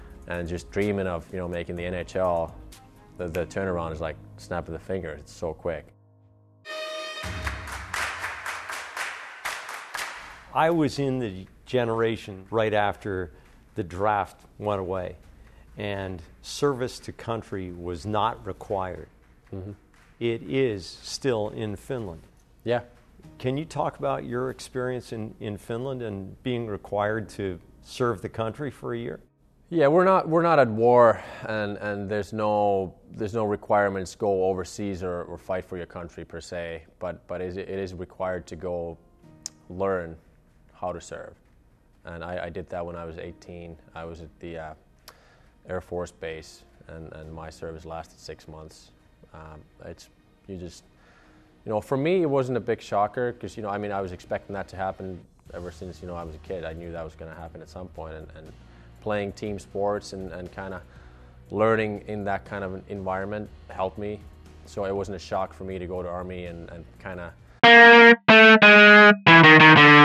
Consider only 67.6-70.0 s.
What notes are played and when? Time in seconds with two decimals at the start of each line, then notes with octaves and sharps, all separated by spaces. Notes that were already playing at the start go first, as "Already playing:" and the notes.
67.64 A#3
68.30 A3
68.63 G#3
69.28 E3
69.44 D#3
69.60 D#3
69.77 D3